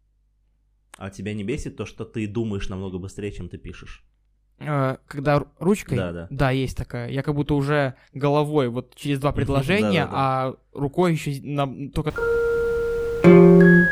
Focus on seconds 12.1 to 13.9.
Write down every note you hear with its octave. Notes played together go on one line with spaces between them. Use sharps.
A#4 F6
F3 G4 C#5
G#6